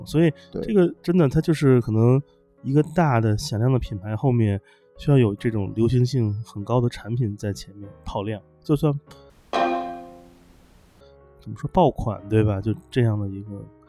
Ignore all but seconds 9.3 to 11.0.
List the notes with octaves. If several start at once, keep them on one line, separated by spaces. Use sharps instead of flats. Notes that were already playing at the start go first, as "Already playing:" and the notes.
F3 C4 F4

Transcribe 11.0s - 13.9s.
怎么说爆款对吧？就这样的一个，